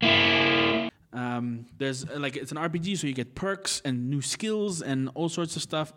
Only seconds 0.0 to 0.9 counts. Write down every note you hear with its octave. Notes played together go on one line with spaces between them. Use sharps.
A#3 E4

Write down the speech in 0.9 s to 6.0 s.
Um, there's uh, like it's an RPG, so you get perks and new skills and all sorts of stuff.